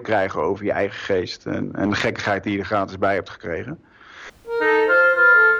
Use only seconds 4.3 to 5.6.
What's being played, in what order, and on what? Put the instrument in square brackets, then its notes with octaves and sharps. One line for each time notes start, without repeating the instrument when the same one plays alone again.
[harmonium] A#4
[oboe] D#4 [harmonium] A4
[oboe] F4 [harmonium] C5
[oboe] F4 [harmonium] B4
[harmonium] A4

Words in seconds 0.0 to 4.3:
krijgen over je eigen geest en, en de gekkigheid die je er gratis bij hebt gekregen.